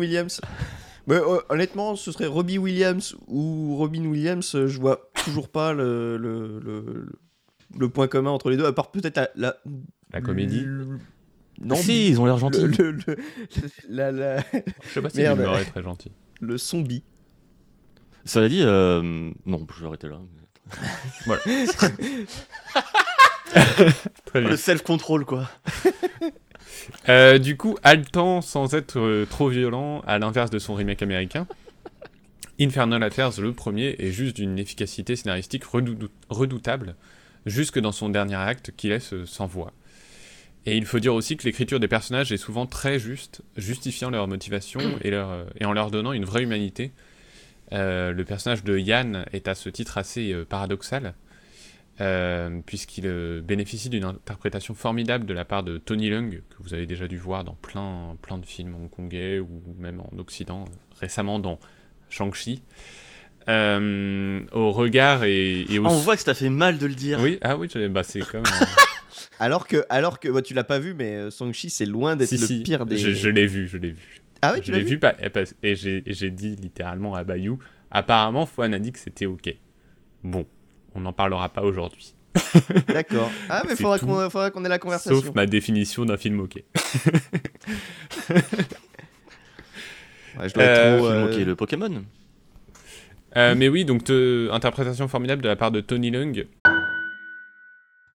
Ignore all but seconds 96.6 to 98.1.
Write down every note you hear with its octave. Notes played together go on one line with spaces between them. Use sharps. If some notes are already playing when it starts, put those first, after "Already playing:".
F#6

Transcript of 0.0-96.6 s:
Williams. Mais, euh, honnêtement, ce serait Robbie Williams ou Robin Williams. euh, Je vois toujours pas le, le, le, le point commun entre les deux, à part peut-être la, la, La comédie. le- Non, si, ils ont l'air gentils. le, le, le- la- la- Je sais pas si Merde. Est très gentil. le son bi. Cela dit, euh, non, je vais arrêter là. Très bien. Le self-control, quoi. Euh, du coup, haletant sans être euh, trop violent, à l'inverse de son remake américain, Infernal Affairs, le premier, est juste d'une efficacité scénaristique redou- redoutable, jusque dans son dernier acte qui laisse sans voix. Et il faut dire aussi que l'écriture des personnages est souvent très juste, justifiant leur motivation et, leur, euh, et en leur donnant une vraie humanité. Euh, le personnage de Yann est à ce titre assez euh, paradoxal, euh, puisqu'il euh, bénéficie d'une interprétation formidable de la part de Tony Leung, que vous avez déjà dû voir dans plein, plein de films hongkongais ou même en Occident, récemment dans Shang-Chi. Euh, au regard et, et au... Ah, on voit que ça fait mal de le dire. Oui, ah oui, bah c'est comme... euh, Alors que, alors que bah, tu l'as pas vu, mais euh, Shang-Chi, c'est loin d'être si, le si, pire des. je, je l'ai vu, je l'ai vu. Ah oui, tu je l'as l'ai vu, vu, pas- et j'ai dit littéralement à Bayou, apparemment Fouane a dit que c'était ok. Bon, on n'en parlera pas aujourd'hui. D'accord. Ah, mais faudra qu'on faudra qu'on ait la conversation. Sauf ma définition d'un film ok. Ouais, je dois Euh, être trop, Film, ok, le Pokémon. Euh, mais oui, donc te- interprétation formidable de la part de Tony Leung,